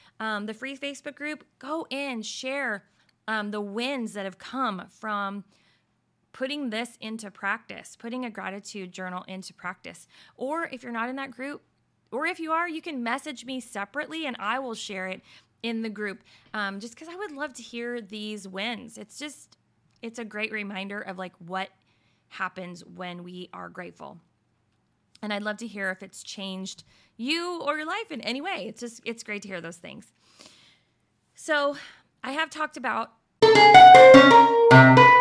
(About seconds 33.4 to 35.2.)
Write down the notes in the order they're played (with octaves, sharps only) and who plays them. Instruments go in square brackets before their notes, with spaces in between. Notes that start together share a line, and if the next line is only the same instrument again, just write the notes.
[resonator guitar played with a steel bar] A4
G#4
F#5
C5
C#4
A#4
C3
B4